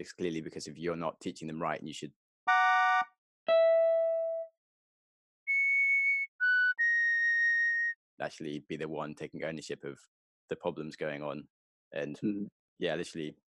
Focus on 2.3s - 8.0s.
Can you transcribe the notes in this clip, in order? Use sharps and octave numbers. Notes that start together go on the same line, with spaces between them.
F#5 A#5 D6
E5
C#7
F#6
A#6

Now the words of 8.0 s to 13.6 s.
actually be the one taking ownership of the problems going on and mm. yeah literally